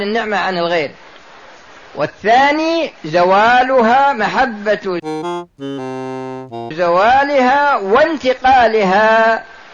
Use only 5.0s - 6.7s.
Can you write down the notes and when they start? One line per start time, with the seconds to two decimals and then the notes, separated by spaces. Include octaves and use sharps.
5.04 D#3
5.23 F3
5.60 C#3
5.78 C3
6.51 A#2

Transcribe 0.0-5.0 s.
النعمة عن الغير. والثاني زوالها محبة